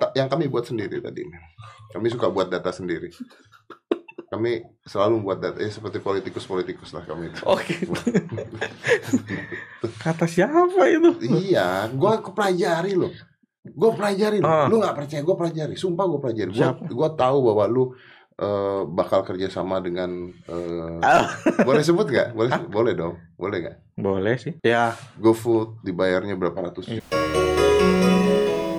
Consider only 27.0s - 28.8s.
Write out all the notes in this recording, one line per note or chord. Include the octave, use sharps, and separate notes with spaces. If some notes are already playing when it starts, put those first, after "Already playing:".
D#2 A#4 C#5
D#2 F#4 A#4
C#3 G#4 B4
F#3 A#4 C#5
C#2 B4 D#5
C#3
E3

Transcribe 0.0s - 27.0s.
Yang kami buat sendiri tadi. Kami suka buat data sendiri. Kami selalu membuat data ya seperti politikus-politikus lah kami. itu. Oh gitu. Kata siapa itu? Iya, gua kepelajari loh. Gue pelajarin, Ah. lu nggak percaya gue pelajari, sumpah gue pelajari. Gue gue tahu bahwa lu eh, bakal kerjasama dengan eh, Ah, boleh sebut nggak? Boleh, boleh dong, boleh nggak? boleh sih. Ya, GoFood dibayarnya berapa ratus Iya.